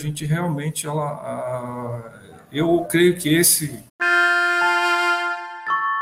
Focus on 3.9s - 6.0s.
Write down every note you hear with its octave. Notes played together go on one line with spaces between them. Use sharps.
F4 G6 A6 D#7
A5
C#6 E6 A6